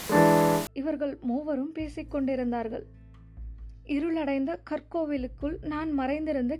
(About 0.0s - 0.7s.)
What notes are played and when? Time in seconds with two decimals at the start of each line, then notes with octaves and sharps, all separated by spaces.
0.09 G#3
0.12 D4
0.14 E3